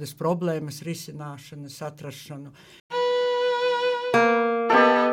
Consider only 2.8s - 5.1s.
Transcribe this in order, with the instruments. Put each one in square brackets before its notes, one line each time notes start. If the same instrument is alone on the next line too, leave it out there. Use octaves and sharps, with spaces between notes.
[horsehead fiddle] B4
[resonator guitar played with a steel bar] A#3
[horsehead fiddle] B3 D#5 [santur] G4 A4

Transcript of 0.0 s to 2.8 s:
problēmas risināšanas, atrašanu.